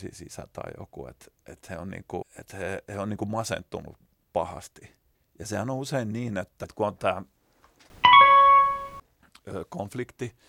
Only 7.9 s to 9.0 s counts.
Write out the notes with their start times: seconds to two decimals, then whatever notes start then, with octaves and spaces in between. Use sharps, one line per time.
8.05 B5
8.13 C#6
8.21 C#5